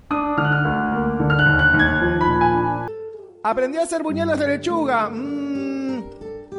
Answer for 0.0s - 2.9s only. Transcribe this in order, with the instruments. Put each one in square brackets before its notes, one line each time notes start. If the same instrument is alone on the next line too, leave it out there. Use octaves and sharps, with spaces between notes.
[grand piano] D4 D#6
D3 F6
F#6
F6
D2
A#3
D3
F6
F#6
D#2
F#6
D#2
G#6
F3
B5
A#2
G#5
D4